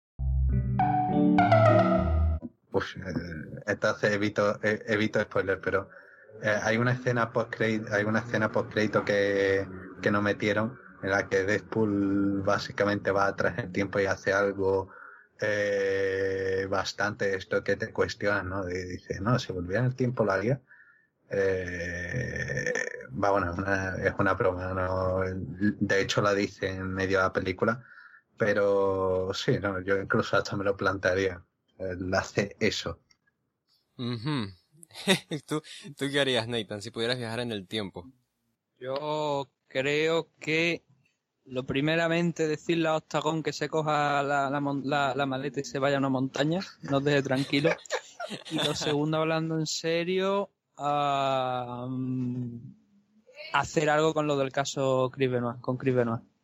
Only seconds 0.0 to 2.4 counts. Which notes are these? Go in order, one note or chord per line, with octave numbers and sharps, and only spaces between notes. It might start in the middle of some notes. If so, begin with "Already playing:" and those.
C2
B2 G3
D3 F#5
F#3 A3 D4
A2 F5
E5
F#3 B3 E4 D#5
E5
D#2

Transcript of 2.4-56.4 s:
Pues, eh, entonces evito, eh, evito spoiler, pero eh, hay una escena post hay una escena post crédito que, que no metieron en la que Deadpool básicamente va atrás en el tiempo y hace algo eh, bastante esto que te cuestiona, ¿no? Y dice, no, si volviera en el tiempo lo haría. Eh, va, bueno, es una, es una broma, ¿no? De hecho la dice en medio de la película, pero sí, no, yo incluso hasta me lo plantearía. Él hace eso. Ujú. ¿Tú, ¿Tú qué harías, Nathan, si pudieras viajar en el tiempo? Yo creo que lo primeramente decirle a Octagón que se coja la, la, la- la maleta y se vaya a una montaña, nos deje tranquilo. Y lo segundo, hablando en serio, ah, mm, hacer algo con lo del caso Chris Benoit, con Chris Benoit.